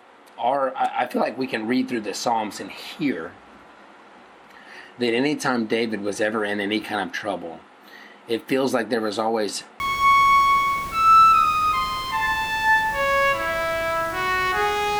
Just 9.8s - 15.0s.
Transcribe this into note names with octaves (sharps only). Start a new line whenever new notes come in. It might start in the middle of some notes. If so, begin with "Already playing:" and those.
Already playing: C#6
E6
D#6
C6
A5
C#5
E4
F#4
G#4